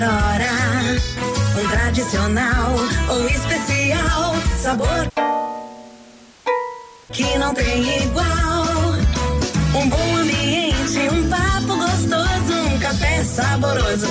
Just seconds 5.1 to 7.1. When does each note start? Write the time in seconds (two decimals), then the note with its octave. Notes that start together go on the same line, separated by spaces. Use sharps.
5.17 B2 A#3 D4 D#5
6.46 A#4 B4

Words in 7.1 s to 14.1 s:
que não tem igual. Um bom ambiente, um papo saboroso